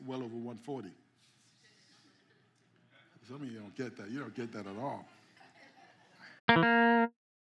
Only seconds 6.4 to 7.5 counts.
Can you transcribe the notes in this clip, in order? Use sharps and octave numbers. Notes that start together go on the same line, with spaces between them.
A#3
E3
A#3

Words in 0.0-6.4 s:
well over 140. Some of you don't get that. You don't get that at all.